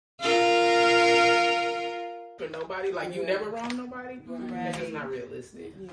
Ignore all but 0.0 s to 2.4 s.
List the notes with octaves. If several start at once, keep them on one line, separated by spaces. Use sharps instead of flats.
F4 A#4